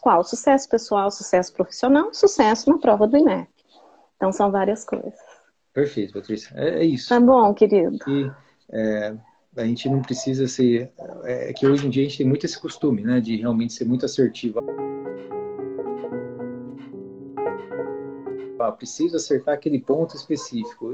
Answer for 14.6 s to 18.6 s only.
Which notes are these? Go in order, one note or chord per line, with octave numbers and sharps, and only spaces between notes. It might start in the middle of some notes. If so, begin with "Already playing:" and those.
Already playing: C#3 E3 G#4
A#4
C#3 G#4
G3 B4
G3 G#4
C#3 G4
A#4
B3 G#4
A#4
B2 B4
B3 B4
C#3
G3
C#3
G#4
G3 A#4
C#3 B4
A#4
G#4
C#3
C#3 G4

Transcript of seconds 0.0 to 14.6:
Qual? Sucesso pessoal, sucesso profissional, sucesso na prova do INEP. Então são várias coisas. Perfeito, Patrícia. É, é isso. Tá bom, querido. E, é, a gente não precisa ser. É, é que hoje em dia a gente tem muito esse costume, né? De realmente ser muito assertivo.